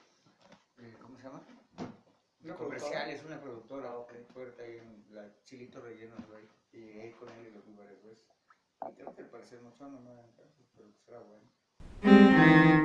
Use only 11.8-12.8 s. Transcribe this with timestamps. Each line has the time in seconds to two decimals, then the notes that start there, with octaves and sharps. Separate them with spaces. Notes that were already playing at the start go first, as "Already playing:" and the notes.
12.03 G3 G#3 C4
12.35 D#3 E3